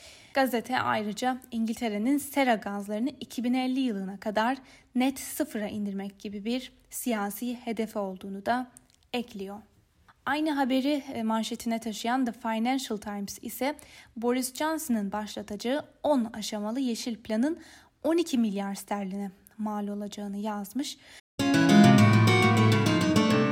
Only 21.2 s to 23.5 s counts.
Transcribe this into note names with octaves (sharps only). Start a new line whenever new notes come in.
C#4 F4
E3 E4
G#3 F4
C3
A2 F#4
F3
A#3 F#4
A2
A3 E4
C#3 E4
F3 D#4
F#2 D#4
A3 D4
C3